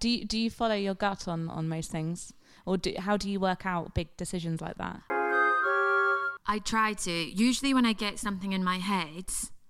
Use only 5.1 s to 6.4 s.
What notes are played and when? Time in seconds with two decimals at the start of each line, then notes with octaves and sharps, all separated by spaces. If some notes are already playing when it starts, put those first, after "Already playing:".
Already playing: C#4 F4 G#4 C5
5.30 D#6 G6
5.62 G4 C#5 C#6 F6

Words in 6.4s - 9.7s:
I try to. Usually, when I get something in my head,